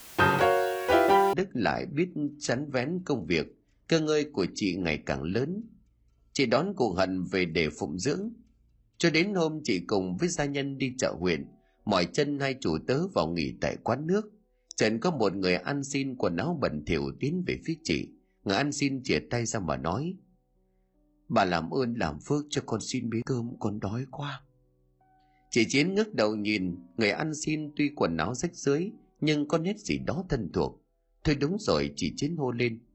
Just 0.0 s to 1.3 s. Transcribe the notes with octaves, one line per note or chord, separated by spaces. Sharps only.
G1 F#2 C#3 A5 D#6 G6
F#4 A#4 C#5 F5
E4 F4 G4 B4
G3 F4 G4 G5 B5